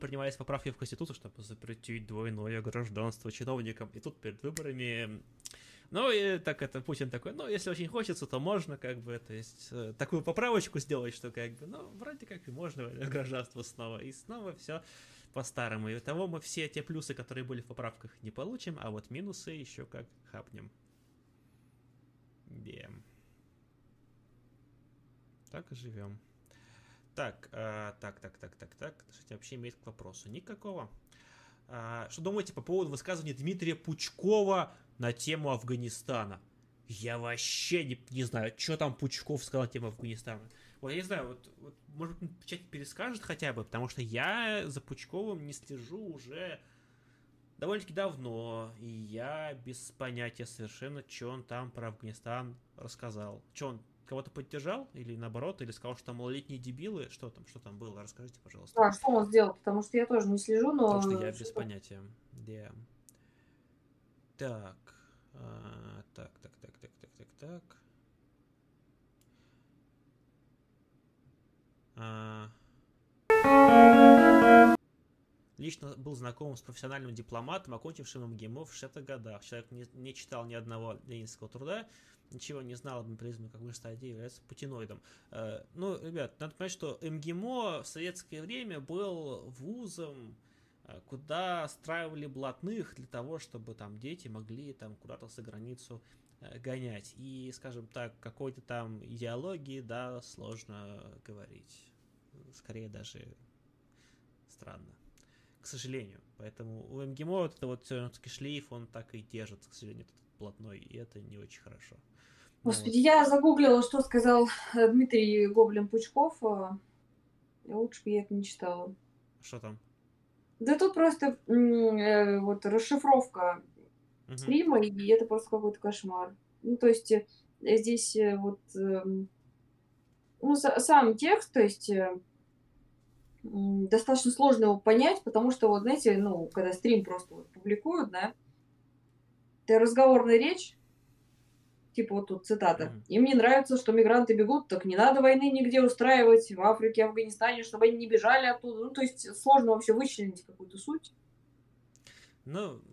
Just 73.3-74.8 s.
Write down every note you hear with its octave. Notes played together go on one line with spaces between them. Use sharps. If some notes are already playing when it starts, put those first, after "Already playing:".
Already playing: A4
C#4
A#3
C#4
E4
A#3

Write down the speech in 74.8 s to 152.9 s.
Лично был знаком с профессиональным дипломатом, окончившим МГИМО в 60-х годах. Человек не, не читал ни одного ленинского труда, ничего не знал об империализме как высшей стадии, является путиноидом. Э, ну, ребят, надо понять, что МГИМО в советское время был вузом, куда страивали блатных для того, чтобы там дети могли там куда-то за границу э, гонять. И, скажем так, какой-то там идеологии, да, сложно говорить. Скорее даже странно к сожалению. Поэтому у МГИМО вот это вот все-таки шлейф, он так и держит, к сожалению, этот плотной, и это не очень хорошо. Господи, я загуглила, что сказал э, Дмитрий Гоблин-Пучков. Э, лучше бы я это не читала. Что там? Да тут просто э, вот расшифровка угу. стрима, и это просто какой-то кошмар. Ну, то есть э, здесь вот э, ну, сам текст, то есть э, достаточно сложно его понять, потому что, вот, знаете, ну, когда стрим просто вот публикуют, да, это разговорная речь, типа вот тут цитата. Mm-hmm. Им не нравится, что мигранты бегут, так не надо войны нигде устраивать в Африке, Афганистане, чтобы они не бежали оттуда. Ну, то есть сложно вообще вычленить какую-то суть. Ну,